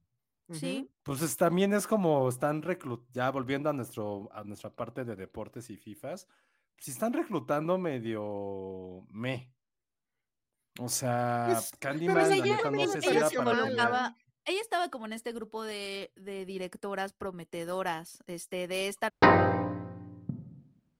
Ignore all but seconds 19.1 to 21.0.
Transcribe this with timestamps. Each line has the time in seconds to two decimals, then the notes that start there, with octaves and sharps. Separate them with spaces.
19.22 A#1 G2 C4 D#4 B4